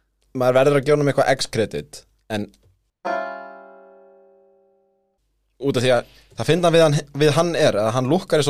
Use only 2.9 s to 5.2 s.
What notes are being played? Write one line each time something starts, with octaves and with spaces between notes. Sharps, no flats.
G3 C#4 E4 F4 G5